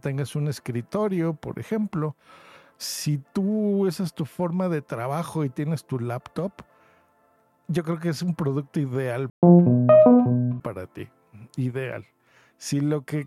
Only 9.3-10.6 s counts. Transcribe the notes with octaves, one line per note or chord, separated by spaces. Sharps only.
F3
B2
D#5
B3
B2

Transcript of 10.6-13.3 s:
para ti. Ideal. Si lo que